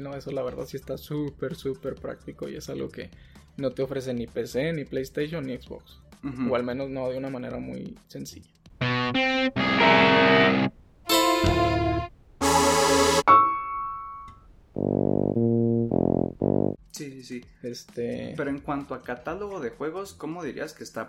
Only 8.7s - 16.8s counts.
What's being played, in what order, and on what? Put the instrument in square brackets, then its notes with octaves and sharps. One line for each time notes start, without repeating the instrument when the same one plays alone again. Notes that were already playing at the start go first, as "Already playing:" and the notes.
[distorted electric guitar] B2
C4
C2 G#4
[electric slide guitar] A#4 E5
[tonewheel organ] E4 [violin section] F4 [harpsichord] A4 C5 B5
[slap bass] D1 G#1 F#2
[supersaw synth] E2 C#4 G#4 A4 C#5 B5
[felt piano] C#6 E6
[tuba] G1
A#2
F1
G1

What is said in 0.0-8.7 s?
¿no? Eso la verdad sí está súper, súper práctico y es algo que no te ofrece ni PC, ni PlayStation, ni Xbox. O al menos no de una manera muy sencilla.